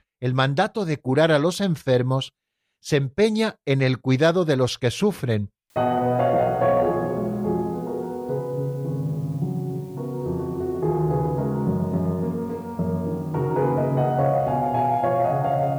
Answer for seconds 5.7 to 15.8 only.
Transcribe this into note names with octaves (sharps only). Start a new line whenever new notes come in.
B2 D#5 F#5
B4 D#5
B3
C#5 F5
B1
D#5 F#5
B1 C#5 F5
F4 G#4
B1
F#4
G#3
F#4
F2 F4 G#4
B3
F#4 A#4
B3
C#3 G#4 B4
C#3
G#1
C#3
F#3
C#3
B3 F#4 A#4
F#4
F2
F#4
F2
F#4
F#4
D#2 F4 G#4
C#3 G#4 B4
G#3 F#4 A#4
F#2
F#2
A#3
A#3
F#2
D#3
C#3 F#4 A#4
G#4 B4
A#3
B4 D#5
C#3
D#5 F#5
C#2 C#5 F5
B2 F5 G#5
B2 F5 G#5
F3 C#5 F5
D#5 F#5
C#3
C#5 F5
C#3